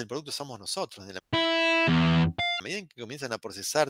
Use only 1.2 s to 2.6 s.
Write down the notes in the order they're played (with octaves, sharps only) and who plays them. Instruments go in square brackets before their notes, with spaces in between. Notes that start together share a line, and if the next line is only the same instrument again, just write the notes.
[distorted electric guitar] E4
E2
F5